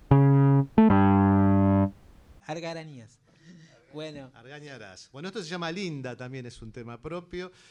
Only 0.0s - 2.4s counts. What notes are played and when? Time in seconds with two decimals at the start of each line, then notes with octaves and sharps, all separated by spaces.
0.11 C#3
0.78 A3
0.90 G2